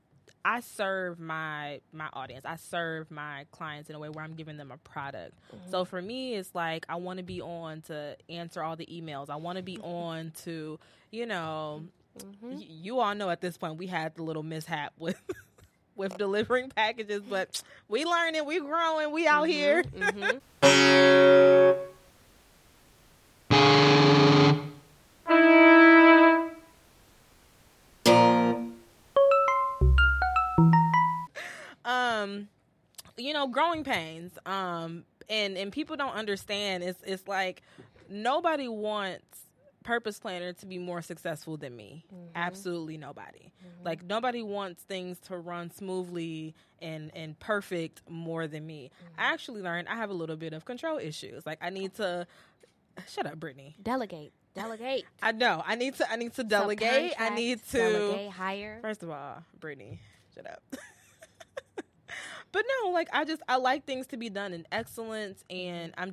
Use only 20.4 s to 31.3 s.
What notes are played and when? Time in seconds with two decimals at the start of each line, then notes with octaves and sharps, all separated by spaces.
20.63 C#3 F#3
23.51 D3 G#4
25.29 D#4 E4
28.06 A#2 F3 A#4
29.16 C#5
29.31 E6
29.48 C6
29.81 C2
29.98 F6
30.22 F#5
30.36 E6
30.58 E3
30.73 A#5
30.94 B5